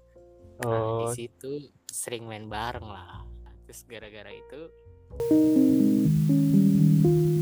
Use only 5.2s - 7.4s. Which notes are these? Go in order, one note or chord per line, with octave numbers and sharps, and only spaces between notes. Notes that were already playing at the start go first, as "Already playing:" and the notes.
Already playing: A#4
D#4
C4
G#3
D#3
C#4
G3
D#3
F4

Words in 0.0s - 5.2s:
Nah, oh di situ sering main bareng lah. Terus gara-gara itu